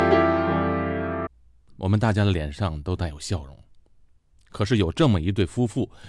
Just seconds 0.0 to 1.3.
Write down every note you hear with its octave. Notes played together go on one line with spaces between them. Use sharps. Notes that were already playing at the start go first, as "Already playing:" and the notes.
Already playing: F2 E3 G3 E4 F4 G4 A4
E4 G4
F2 E3 G3